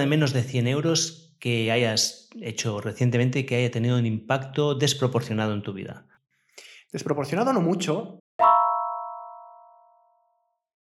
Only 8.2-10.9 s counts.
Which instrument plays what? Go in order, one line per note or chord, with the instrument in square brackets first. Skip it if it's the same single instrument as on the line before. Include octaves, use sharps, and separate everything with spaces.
[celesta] E5 F5 A#5 B5 C#6 E6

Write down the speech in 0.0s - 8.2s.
de menos de 100 euros que hayas hecho recientemente y que haya tenido un impacto desproporcionado en tu vida. Desproporcionado no mucho,